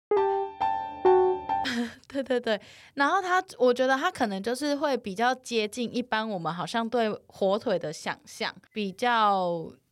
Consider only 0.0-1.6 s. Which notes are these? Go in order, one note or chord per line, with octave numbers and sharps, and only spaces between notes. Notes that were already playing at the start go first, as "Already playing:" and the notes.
G#4
G4 G5 A5
G5 A5
F#4 G5 A5
G5 A5